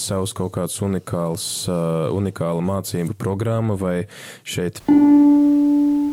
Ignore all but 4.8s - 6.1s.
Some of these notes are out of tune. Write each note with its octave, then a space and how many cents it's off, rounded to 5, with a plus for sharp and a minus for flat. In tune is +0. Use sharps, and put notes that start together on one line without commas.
D4 -20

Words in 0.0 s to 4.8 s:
savs kaut kāds unikāls, uh, unikāla mācību programma, vai šeit